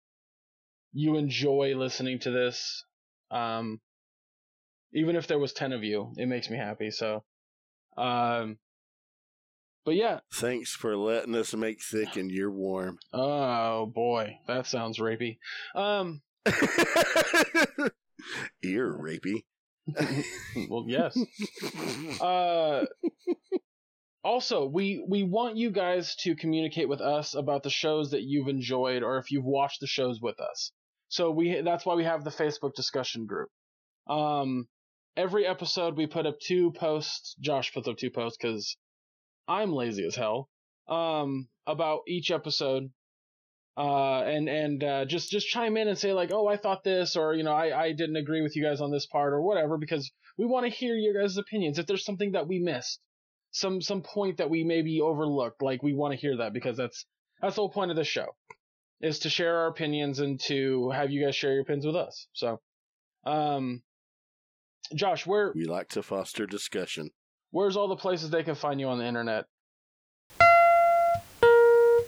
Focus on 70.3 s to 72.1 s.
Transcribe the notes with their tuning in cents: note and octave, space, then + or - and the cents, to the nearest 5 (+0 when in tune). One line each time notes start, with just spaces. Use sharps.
F5 -35
A#4 +15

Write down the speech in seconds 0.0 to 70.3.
you enjoy listening to this. Um, even if there was ten of you, it makes me happy. So, um, but yeah, Thanks for letting us make thick and you're warm. oh boy, that sounds rapey. Um. Ear rapey. well, yes. Uh, also, we we want you guys to communicate with us about the shows that you've enjoyed, or if you've watched the shows with us. So we that's why we have the Facebook discussion group. Um, every episode we put up two posts. Josh puts up two posts because I'm lazy as hell. Um, about each episode. Uh, and, and, uh, just, just chime in and say like, oh, I thought this, or, you know, I, I didn't agree with you guys on this part, or whatever, because we want to hear your guys' opinions. If there's something that we missed, some, some point that we maybe overlooked, like, we want to hear that because that's, that's the whole point of the show is to share our opinions and to have you guys share your opinions with us. So, um, Josh, where, we like to foster discussion. where's all the places they can find you on the internet?